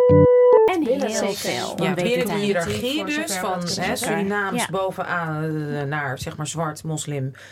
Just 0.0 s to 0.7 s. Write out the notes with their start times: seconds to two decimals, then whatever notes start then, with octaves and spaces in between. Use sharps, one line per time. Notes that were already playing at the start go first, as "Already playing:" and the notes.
Already playing: B4
0.09 F#2 D3
0.53 A4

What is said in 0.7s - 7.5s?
en heel zeker. veel. Ja, binnen onwetendheid. die hiërarchie dus, van hè. Surinaams Ja. bovenaan eh, naar zeg maar zwart moslim